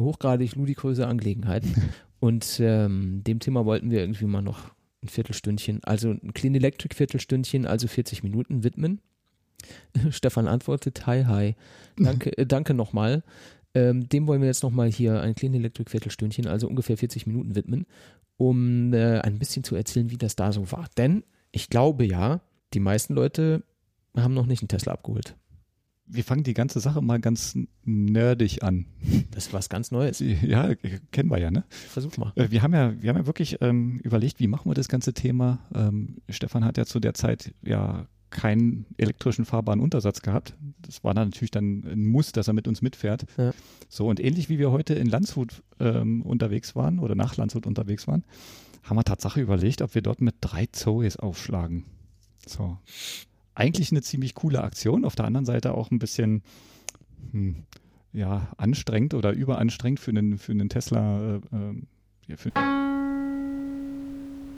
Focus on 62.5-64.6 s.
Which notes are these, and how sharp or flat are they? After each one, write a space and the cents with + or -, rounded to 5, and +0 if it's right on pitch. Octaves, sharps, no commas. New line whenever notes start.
C#4 +0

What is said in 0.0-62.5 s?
hochgradig ludikröse Angelegenheit. Und ähm, dem Thema wollten wir irgendwie mal noch ein Viertelstündchen, also ein Clean Electric Viertelstündchen, also 40 Minuten widmen. Stefan antwortet, hi, hi, danke, äh, danke nochmal. Ähm, dem wollen wir jetzt nochmal hier ein Clean Electric Viertelstündchen, also ungefähr 40 Minuten widmen, um äh, ein bisschen zu erzählen, wie das da so war. Denn ich glaube ja, die meisten Leute haben noch nicht einen Tesla abgeholt. Wir fangen die ganze Sache mal ganz nerdig an. Das ist was ganz Neues. Ja, kennen wir ja, ne? Versuch mal. Äh, Wir haben ja, wir haben ja wirklich ähm, überlegt, wie machen wir das ganze Thema. Ähm, Stefan hat ja zu der Zeit ja keinen elektrischen fahrbaren Untersatz gehabt. Das war dann natürlich dann ein Muss, dass er mit uns mitfährt. Ja. So, und ähnlich wie wir heute in Landshut ähm, unterwegs waren oder nach Landshut unterwegs waren, haben wir Tatsache überlegt, ob wir dort mit drei Zoes aufschlagen. So. Eigentlich eine ziemlich coole Aktion, auf der anderen Seite auch ein bisschen hm, ja, anstrengend oder überanstrengend für einen, für einen Tesla, äh, ähm, für